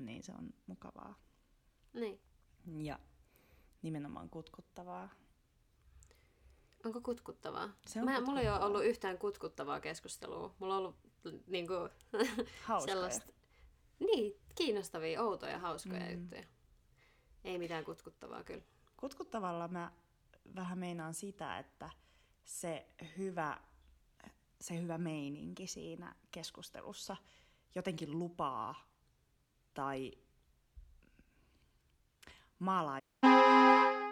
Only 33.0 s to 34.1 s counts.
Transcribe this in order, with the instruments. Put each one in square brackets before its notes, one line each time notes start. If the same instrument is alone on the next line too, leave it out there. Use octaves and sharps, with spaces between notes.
[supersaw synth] C4 [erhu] G#4 [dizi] B5